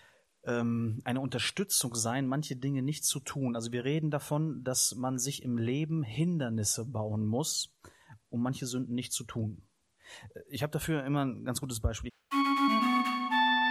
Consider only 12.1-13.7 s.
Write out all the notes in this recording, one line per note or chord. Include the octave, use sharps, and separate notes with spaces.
C#4 C#6
C#4
C#4
A3
B3
B3
B3 A5